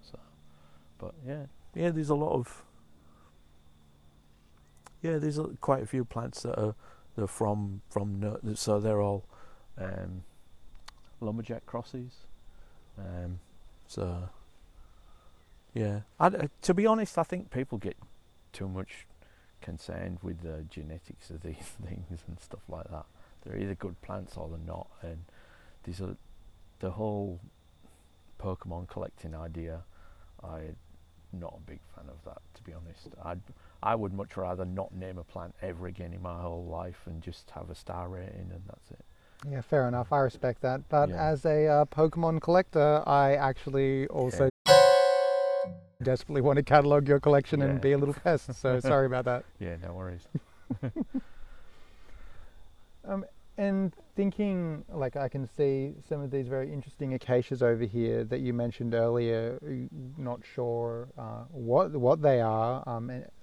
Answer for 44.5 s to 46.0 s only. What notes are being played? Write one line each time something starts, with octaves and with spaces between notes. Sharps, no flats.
C5 C#5 F#5 A5 B5 C#6